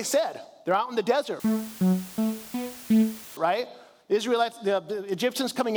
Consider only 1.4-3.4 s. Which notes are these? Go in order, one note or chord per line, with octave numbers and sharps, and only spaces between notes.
A3
F#3
A3
B3
A3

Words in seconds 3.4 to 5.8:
right? Israelites, the, the Egyptians coming